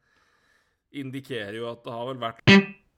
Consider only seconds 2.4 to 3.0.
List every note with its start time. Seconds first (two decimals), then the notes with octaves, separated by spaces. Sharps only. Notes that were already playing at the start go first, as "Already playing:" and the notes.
2.49 G3